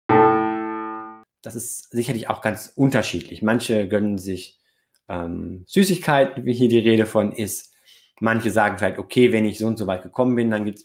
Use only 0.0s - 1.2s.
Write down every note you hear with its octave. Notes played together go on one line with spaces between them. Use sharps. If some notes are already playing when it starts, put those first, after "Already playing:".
A2 A4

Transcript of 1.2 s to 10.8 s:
das ist sicherlich auch ganz unterschiedlich. Manche gönnen sich ähm, Süßigkeiten, wie hier die Rede von ist. Manche sagen vielleicht, okay, wenn ich so und so weit gekommen bin, dann gibt es